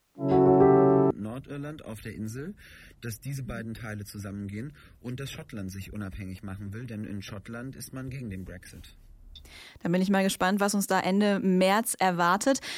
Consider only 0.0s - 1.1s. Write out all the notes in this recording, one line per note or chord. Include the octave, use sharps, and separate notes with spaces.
C#3 F#3 C#4 E4 A4
F#4
F#4
G4